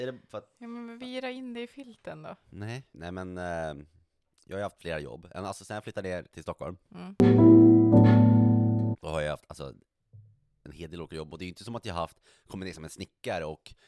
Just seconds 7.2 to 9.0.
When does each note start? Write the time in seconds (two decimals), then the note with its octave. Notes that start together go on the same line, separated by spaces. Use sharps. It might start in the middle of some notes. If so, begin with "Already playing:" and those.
Already playing: A2 F#3 B3 G4
7.38 E4
7.92 A2 F#3 B3 D4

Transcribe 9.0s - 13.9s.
då har jag haft alltså, en hel del olika jobb. Och det är ju inte som att jag haft, kommit ner som en snickare och